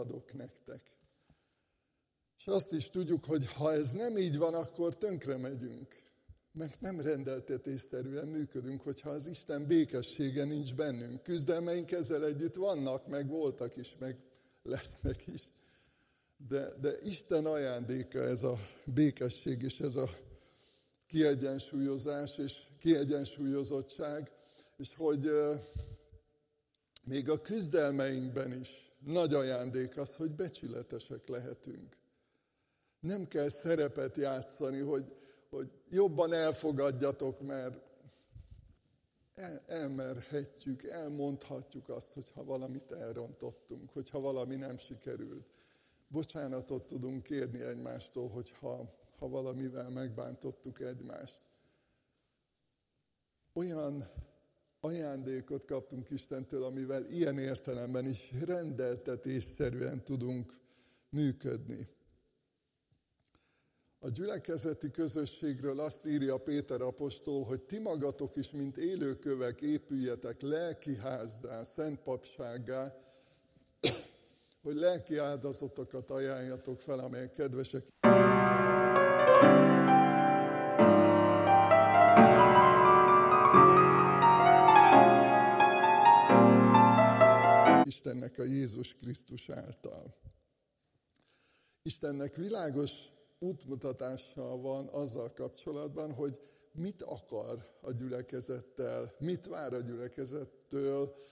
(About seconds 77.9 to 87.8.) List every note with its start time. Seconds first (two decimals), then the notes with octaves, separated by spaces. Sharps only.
78.03 C#2 B2 G3 D5
78.96 C#5
79.19 D5
79.27 C5
79.35 C#5
79.41 D3 G3 C4 E4 D5
79.88 G5
80.79 G#2 F3 A3 D4
81.47 G5
81.71 E5
81.94 F5
82.01 E5
82.08 F5
82.16 C#2 B2 F#3 A3 D4 G5
82.39 B5
82.55 B5
82.62 C6
82.85 D6
83.08 D6
83.31 D#6
83.45 C#6
83.54 E2 C#3 F#3 D6
83.77 D#6
83.99 D#6
84.22 A#5
84.40 F5
84.46 F#5
84.68 A5
84.76 G#5
84.84 G5
84.91 B2 G#3 C#4 F4 G#5
85.60 G#5
85.83 A5
86.05 A#5
86.29 A#2 G3 C4
86.74 A5
86.98 E5
87.21 E5
87.44 F5
87.65 E3 G#3 C4 F#5